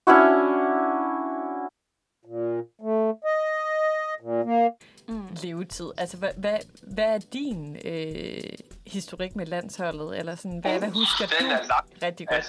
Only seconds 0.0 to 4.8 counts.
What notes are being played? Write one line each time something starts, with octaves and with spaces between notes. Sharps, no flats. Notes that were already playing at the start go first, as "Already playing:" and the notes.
C#4 D4 E4 F#4
A#2
A3
D#5
A#2
A#3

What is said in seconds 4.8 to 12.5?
Mm. levetid. Altså, hvad, hvad, hvad er din øh, historik med landsholdet? Eller sådan, hvad, hvad husker Den du er lang. rigtig godt?